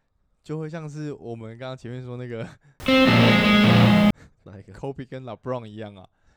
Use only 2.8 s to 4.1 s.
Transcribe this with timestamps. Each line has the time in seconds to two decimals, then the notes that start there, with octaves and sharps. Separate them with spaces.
2.88 C4
3.07 A#2 F3 G#3
3.20 A#3
3.26 G#3
3.44 G#3
3.64 A#2 F3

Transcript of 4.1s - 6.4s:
哪一个 Kobe 跟 LeBron 一样啊，